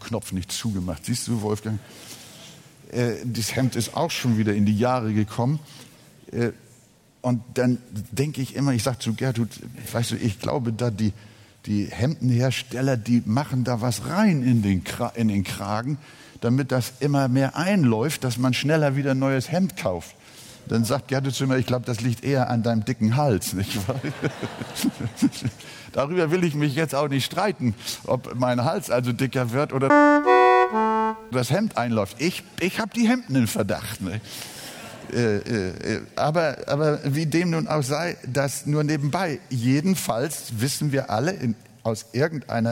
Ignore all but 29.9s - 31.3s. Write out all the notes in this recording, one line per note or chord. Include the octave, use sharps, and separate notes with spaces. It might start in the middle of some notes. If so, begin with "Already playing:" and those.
Already playing: D4
F#4 B4
A3